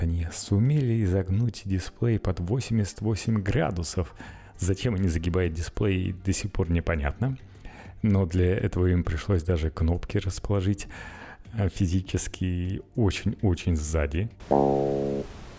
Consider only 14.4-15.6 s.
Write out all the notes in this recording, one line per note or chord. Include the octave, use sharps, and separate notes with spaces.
C#2